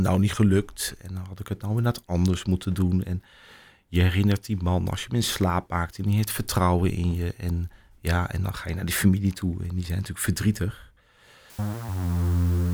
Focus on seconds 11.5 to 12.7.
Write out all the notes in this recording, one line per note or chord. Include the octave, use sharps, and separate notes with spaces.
G#2
A#2
F#2
F2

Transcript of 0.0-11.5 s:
nou niet gelukt? En dan had ik het nou weer net anders moeten doen. En je herinnert die man als je hem in slaap maakt en die heeft vertrouwen in je. En ja, en dan ga je naar die familie toe en die zijn natuurlijk verdrietig.